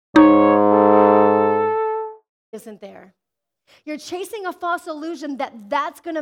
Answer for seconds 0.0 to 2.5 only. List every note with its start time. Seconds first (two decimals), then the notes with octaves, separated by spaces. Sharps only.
0.16 G#2 D#4 C#5
0.71 A4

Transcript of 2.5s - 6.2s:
isn't there. You're chasing a false illusion that that's going to